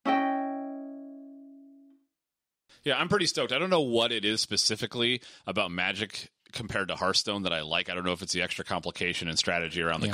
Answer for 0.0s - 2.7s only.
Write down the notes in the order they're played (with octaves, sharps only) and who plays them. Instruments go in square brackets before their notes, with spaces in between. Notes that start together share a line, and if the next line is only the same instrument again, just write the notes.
[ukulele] C#4 E4 D#5 G5